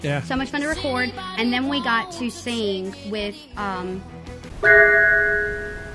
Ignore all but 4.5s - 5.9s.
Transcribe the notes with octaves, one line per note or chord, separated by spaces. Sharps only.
G#4 E5 F#6 G#6 A#6 C7